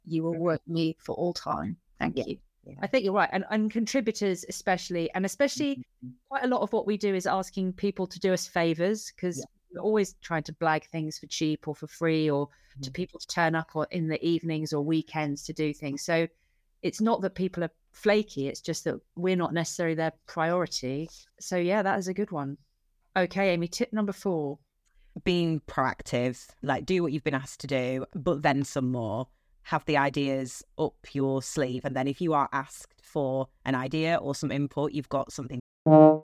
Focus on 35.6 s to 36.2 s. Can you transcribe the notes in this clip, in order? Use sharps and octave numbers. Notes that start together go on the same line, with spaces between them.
D#3